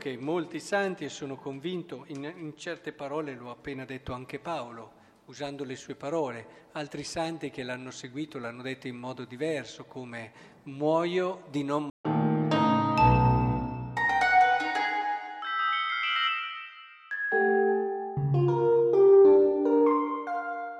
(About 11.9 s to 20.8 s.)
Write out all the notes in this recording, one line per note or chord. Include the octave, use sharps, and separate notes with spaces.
A#2 D#3 A3
A2 C#3 D#4
B1 A5
A#5
G5
F#5
B4
D#4
G#4
E6 G6 B6
D#6 G6
C#7 G7
F6 C7
E6 D7 E7 F#7
E6 F6 A#6 C7 E7 F#7
G#6 A6
A3 G4 A4 F#5 G5
G#5
C#3
F4
A#4
G4
D4
A#4
C6
F5